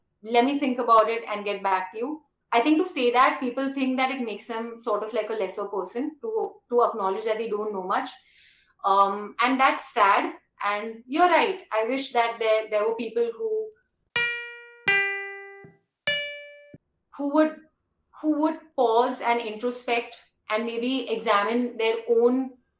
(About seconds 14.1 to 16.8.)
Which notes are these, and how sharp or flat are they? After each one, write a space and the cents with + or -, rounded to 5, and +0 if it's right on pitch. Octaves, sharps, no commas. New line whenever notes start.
A#4 +30
G4 +15
D5 -20